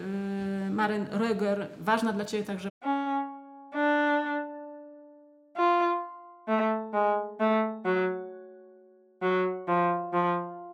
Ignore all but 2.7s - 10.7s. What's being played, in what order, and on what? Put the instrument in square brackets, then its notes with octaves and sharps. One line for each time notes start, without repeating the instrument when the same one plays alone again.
[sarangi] C#4
D4
F4
A3
G#3
A3
F#3
F#3
F3
F3